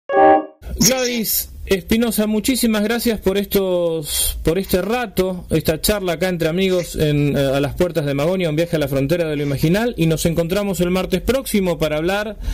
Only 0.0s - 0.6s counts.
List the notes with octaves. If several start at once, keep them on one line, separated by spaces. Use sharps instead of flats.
D#4 G4 C#5